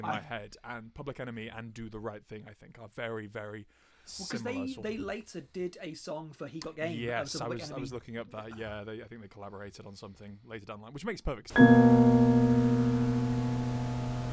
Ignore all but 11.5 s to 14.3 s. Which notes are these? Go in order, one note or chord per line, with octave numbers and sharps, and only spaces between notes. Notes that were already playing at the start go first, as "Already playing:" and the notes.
B2 A#3 G#6